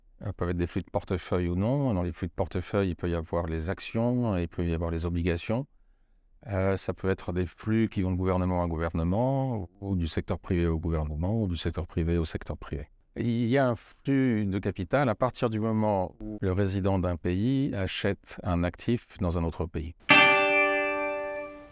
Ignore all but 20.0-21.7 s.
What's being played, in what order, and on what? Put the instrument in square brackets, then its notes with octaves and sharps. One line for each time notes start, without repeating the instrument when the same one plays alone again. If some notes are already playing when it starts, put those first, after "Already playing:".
[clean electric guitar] D4 G4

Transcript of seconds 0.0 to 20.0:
peuvent être des flux de portefeuille ou non. Dans les flux de portefeuille, il peut y avoir les actions, il peut y avoir les obligations. Ça peut être des flux qui vont de gouvernement à gouvernement, ou du secteur privé au gouvernement, ou du secteur privé au secteur privé. Il y a un flux de capital à partir du moment où le résident d'un pays achète un actif dans un autre pays.